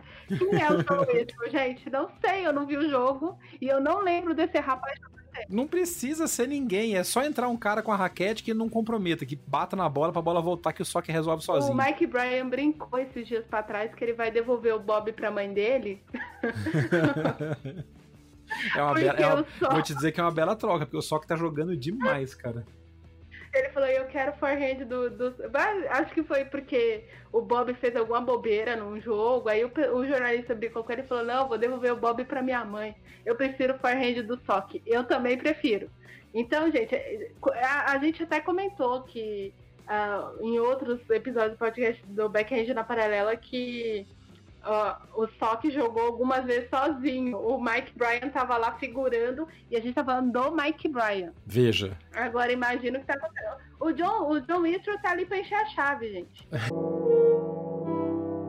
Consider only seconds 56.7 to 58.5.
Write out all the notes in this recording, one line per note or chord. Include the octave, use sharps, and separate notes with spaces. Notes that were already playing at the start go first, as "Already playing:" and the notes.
Already playing: F#2 E3
A#4
G2 E3 E4